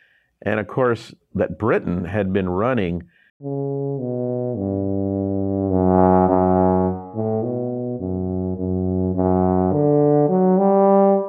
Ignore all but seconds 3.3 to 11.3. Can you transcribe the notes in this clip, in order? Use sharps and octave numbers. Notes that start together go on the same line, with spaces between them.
C#3
B2
G2
F#2
F#2
A2
B2
F#2
F#2
F#2
D3
F#3
G3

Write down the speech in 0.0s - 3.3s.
And of course, that Britain had been running